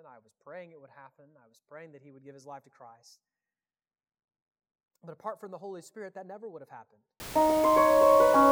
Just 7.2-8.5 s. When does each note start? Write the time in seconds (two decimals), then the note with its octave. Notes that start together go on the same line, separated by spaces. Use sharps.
7.35 D#4
7.50 F#5
7.64 C6
7.76 C#5
8.01 C5
8.20 B4
8.34 C#4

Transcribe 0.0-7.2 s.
I was praying it would happen, I was praying that he would give his life to Christ. But apart from the Holy Spirit, that never would have happened.